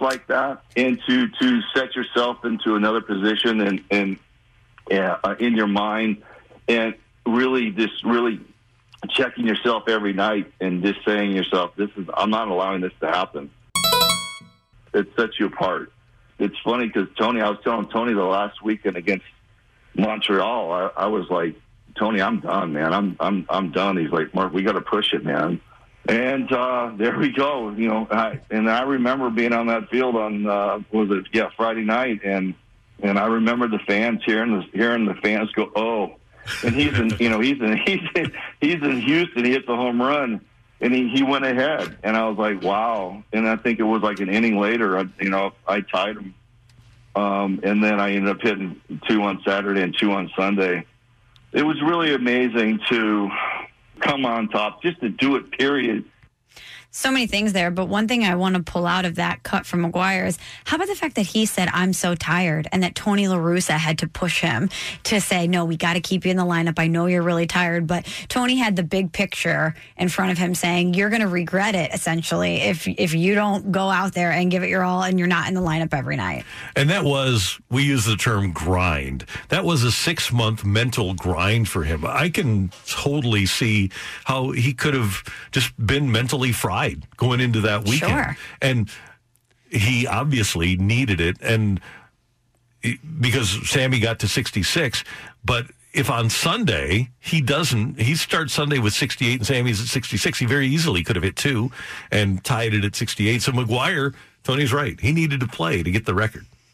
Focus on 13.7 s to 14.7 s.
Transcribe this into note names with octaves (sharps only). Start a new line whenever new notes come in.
C#6
E5
B4
E5
C#6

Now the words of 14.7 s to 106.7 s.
It sets you apart. It's funny because Tony, I was telling Tony the last weekend against Montreal, I, I was like, Tony, I'm done, man. I'm I'm I'm done. He's like, Mark, we got to push it, man. And uh, there we go. You know, I, and I remember being on that field on uh, was it yeah Friday night, and and I remember the fans hearing the hearing the fans go, oh, and he's in you know he's in he's in, he's in Houston. He hits a home run, and he he went ahead, and I was like, wow. And I think it was like an inning later, I, you know, I tied him, um, and then I ended up hitting two on Saturday and two on Sunday. It was really amazing to come on top, just to do it. Period. So many things there, but one thing I want to pull out of that cut from McGwire is how about the fact that he said, I'm so tired, and that Tony La Russa had to push him to say, No, we got to keep you in the lineup. I know you're really tired, but Tony had the big picture in front of him saying, You're going to regret it, essentially, if, if you don't go out there and give it your all and you're not in the lineup every night. And that was, we use the term grind. That was a six month mental grind for him. I can totally see how he could have just been mentally fried going into that weekend. Sure. And he obviously needed it. And because Sammy got to 66. But if on Sunday he doesn't, he starts Sunday with 68 and Sammy's at 66, he very easily could have hit two and tied it at 68. So McGwire, Tony's right. He needed to play to get the record.